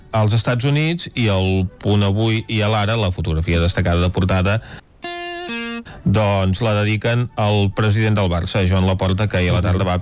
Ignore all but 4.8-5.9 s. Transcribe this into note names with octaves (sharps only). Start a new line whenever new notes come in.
F4
A#3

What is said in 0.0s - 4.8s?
als Estats Units i el punt avui i a l'ara, la fotografia destacada de portada,